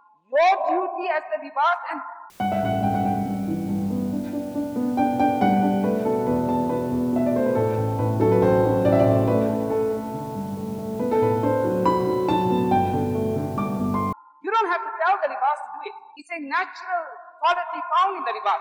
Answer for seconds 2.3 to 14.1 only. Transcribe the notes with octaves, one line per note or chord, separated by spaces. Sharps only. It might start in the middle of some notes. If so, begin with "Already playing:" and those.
G2 F#5
E5
A1 F#5
G2 G5
F#5
G2 G5
G2
E3
G2
B3
D4
D4
D4
B3
D4 G5
D4 G5
G3 F#5
D4
A3 B4
B2 A4
E2 B4
E2 A5
B2 B4
E2
B2 E5
D5
A3 C5
B4
A2 A4
A1
A2 B4
F#3 A4
B4
A1 C5
F#3
A1 D5
E5
D5
A2
A3 B4
A3
A3 A4
A3
D3
G2
A3
A3
B3 B4
A4
A2 B4
D4 C5
F#3
F#3 B5
F#3
F#3 A5
B3
G1 G5
D3
A3
D3
G2 D6
G1
C6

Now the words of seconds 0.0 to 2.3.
Your duty as the libas, and